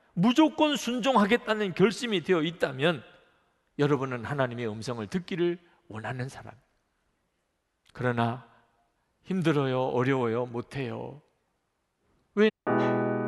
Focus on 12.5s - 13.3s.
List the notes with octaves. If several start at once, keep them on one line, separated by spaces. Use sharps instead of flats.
B2 G#3 B3 E4 G4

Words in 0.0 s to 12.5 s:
무조건 순종하겠다는 결심이 되어 있다면 여러분은 하나님의 음성을 듣기를 원하는 사람. 그러나 힘들어요, 어려워요, 못해요. 왜